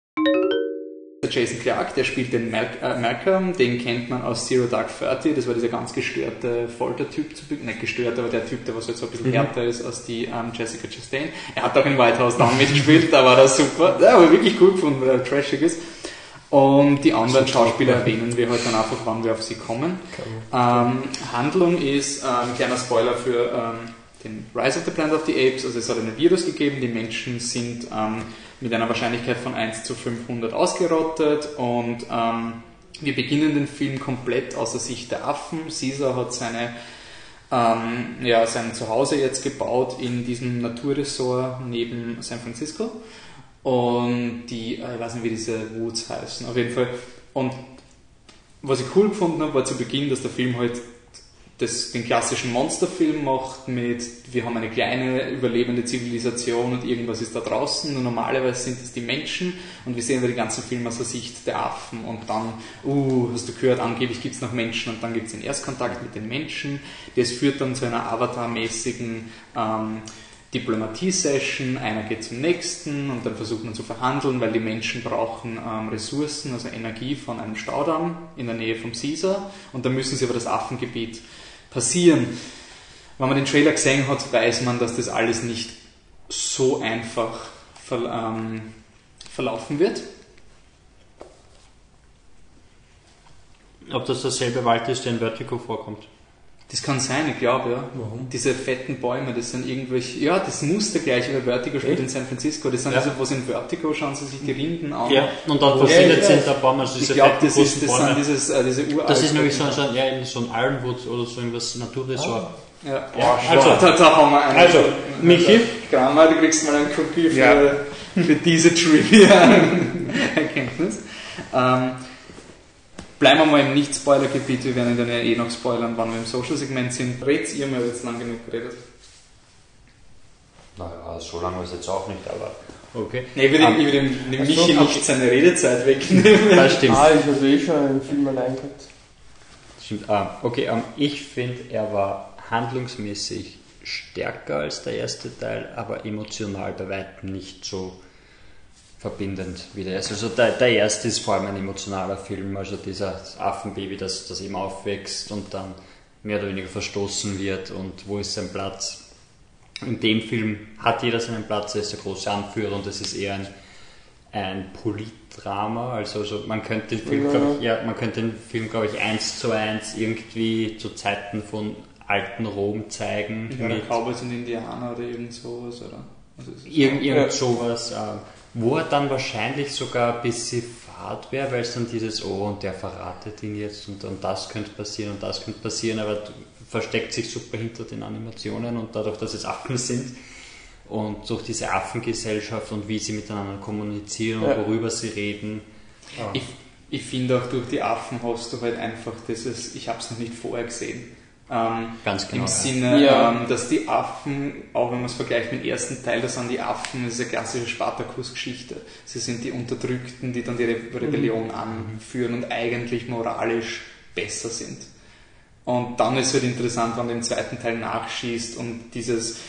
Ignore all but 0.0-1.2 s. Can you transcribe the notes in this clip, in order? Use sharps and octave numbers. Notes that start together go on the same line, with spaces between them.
D#4
C#5
F#4
G4
A#4